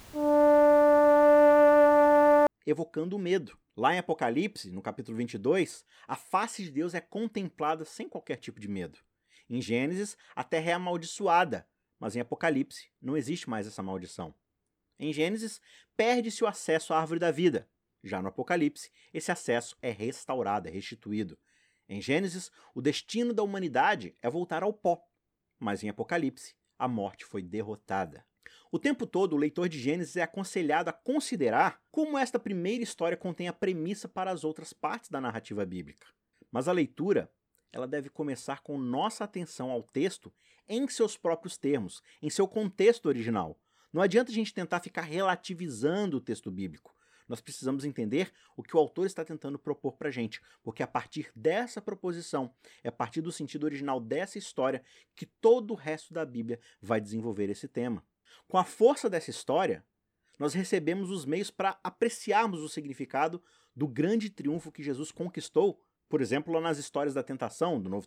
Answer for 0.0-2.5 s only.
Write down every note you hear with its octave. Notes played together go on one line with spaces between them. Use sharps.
D4